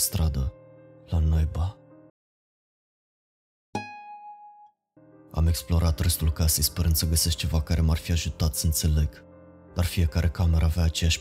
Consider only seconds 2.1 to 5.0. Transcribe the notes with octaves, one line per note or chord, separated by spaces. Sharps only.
G#5